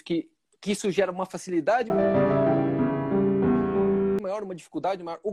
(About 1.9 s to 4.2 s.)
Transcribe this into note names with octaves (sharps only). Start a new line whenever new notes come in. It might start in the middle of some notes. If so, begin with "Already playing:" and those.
Already playing: E3 G3 E5 F#5
D5
C#3 D5
E5
E3 G5
C#3
G3
E2
G3